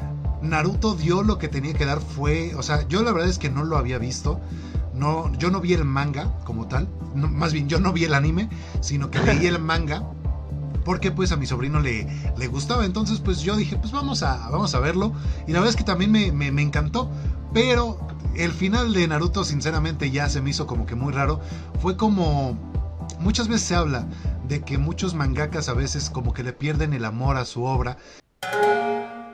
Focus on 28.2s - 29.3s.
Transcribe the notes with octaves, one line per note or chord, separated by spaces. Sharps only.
F#3
G#3
A#3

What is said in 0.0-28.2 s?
Naruto dio lo que tenía que dar, fue, o sea, yo la verdad es que no lo había visto. No, yo no vi el manga como tal, más bien yo no vi el anime, sino que leí el manga porque pues a mi sobrino le, le gustaba. Entonces pues yo dije, pues vamos a, vamos a verlo. Y la verdad es que también me, me, me, encantó. Pero el final de Naruto sinceramente ya se me hizo como que muy raro. Fue como... Muchas veces se habla de que muchos mangakas a veces como que le pierden el amor a su obra